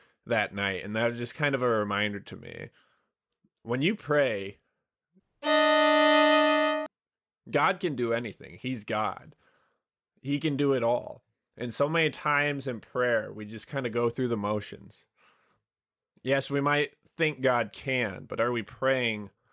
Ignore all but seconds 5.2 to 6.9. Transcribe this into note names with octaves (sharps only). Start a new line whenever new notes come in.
D4 D#5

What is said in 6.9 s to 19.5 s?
God can do anything, He's God. He can do it all. And so many times in prayer, we just kind of go through the motions. Yes, we might think God can, but are we praying